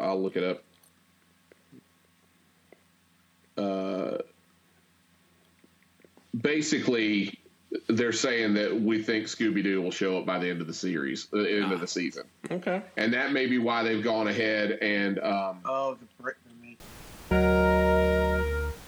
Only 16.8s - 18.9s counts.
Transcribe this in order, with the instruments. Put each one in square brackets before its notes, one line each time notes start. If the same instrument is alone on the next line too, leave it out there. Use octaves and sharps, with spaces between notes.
[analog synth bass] D2 [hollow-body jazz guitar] F#3 [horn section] A#4 [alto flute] D#5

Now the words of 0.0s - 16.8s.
I'll look it up. Uh, basically they're saying that we think Scooby Doo will show up by the end of the series, the end of the season, Okay. and that may be why they've gone ahead and um, Oh, the Brit.